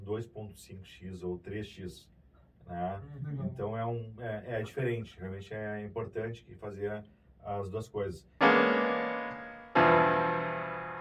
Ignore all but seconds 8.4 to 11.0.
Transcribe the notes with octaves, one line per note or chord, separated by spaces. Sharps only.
G#3 A#3 B3 C#4 D4
E2 G2 B2 E3 F3